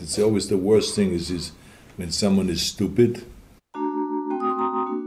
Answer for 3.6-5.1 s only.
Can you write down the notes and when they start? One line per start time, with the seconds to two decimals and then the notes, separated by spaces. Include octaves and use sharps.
3.74 A3 D4 F#4 A#5
4.30 A3 C4 F#4 G5
4.40 D#6
4.50 C6
4.59 A#5
4.86 A#3 D4 F#4